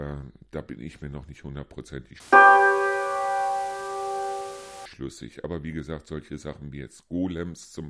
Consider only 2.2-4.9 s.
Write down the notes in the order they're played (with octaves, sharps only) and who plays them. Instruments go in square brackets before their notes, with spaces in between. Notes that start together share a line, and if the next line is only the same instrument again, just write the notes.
[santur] G4 B4 C#5